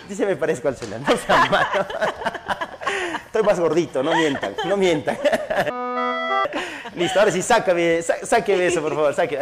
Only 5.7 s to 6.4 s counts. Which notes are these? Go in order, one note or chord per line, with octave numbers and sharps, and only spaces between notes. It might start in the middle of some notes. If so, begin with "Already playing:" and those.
Already playing: B3
E5
G4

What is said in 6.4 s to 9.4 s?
Listo, ahora sí, sácame, sá- sáqueme eso, por favor. Sáqueme.